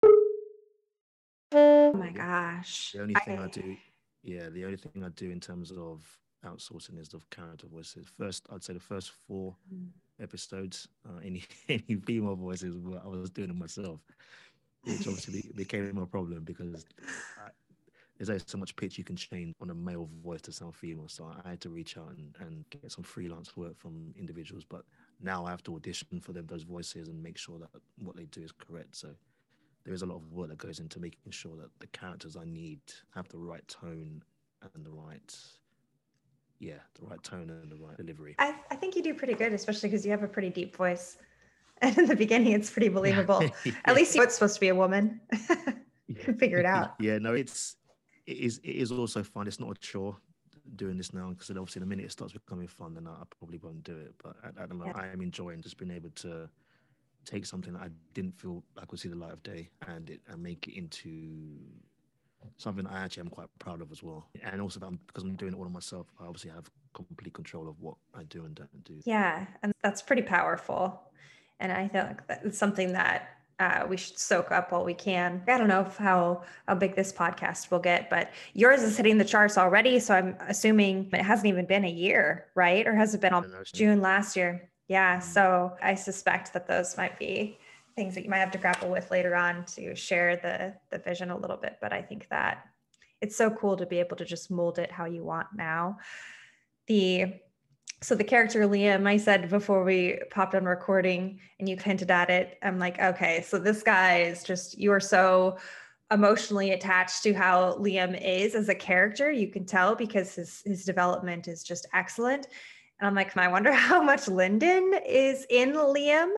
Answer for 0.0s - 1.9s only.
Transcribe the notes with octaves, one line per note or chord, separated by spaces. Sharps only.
G#4 A4
D4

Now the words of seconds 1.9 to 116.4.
my gosh! The only thing I, I do yeah, the only thing I do in terms of outsourcing is the character voices. First, I'd say the first four mm. episodes, uh, any any female voices, I was doing it myself, which obviously became a problem because I, there's only so much pitch you can change on a male voice to sound female. So I had to reach out and, and get some freelance work from individuals. But now I have to audition for them those voices and make sure that what they do is correct. So there is a lot of work that goes into making sure that the characters I need have the right tone and the right, yeah, the right tone and the right delivery. I, I think you do pretty good, especially because you have a pretty deep voice. And in the beginning, it's pretty believable. At least you know it's supposed to be a woman. you can figure it out. yeah, no, it's it is it is also fun. It's not a chore doing this now because obviously the minute it starts becoming fun, then I, probably won't do it. But at, at the moment, Yeah. I am enjoying just being able to take something that I didn't feel like would see the light of day and it and make it into something I actually am quite proud of as well. And also I'm, because I'm doing it all on myself, I obviously have complete control of what I do and don't do. Yeah, and that's pretty powerful. And I feel like that's something that uh, we should soak up while we can. I don't know if how how big this podcast will get, but yours is hitting the charts already. So I'm assuming it hasn't even been a year, right? Or has it been on June last year? Yeah. Mm-hmm. So I suspect that those might be things that you might have to grapple with later on to share the the vision a little bit. But I think that it's so cool to be able to just mold it how you want now. The so the character Liam, I said before we popped on recording and you hinted at it, I'm like, okay, so this guy is just you are so emotionally attached to how Liam is as a character. You can tell because his his development is just excellent. And I'm like, can I wonder how much Lyndon is in Liam.